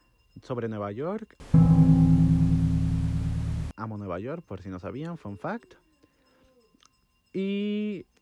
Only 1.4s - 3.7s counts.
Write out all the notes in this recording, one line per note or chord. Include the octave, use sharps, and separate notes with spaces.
D1 D#3 E3 C4